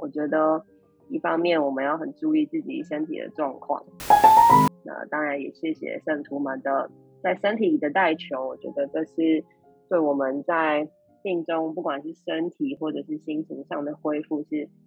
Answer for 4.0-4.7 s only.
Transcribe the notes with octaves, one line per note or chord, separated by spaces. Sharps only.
G#5
A5
A#5
C3 D#3 G#3 B5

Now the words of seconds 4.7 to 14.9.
那当然也谢谢圣徒们的在身体里的带球。我觉得这是对我们在病中，不管是身体或者是心情上的恢复是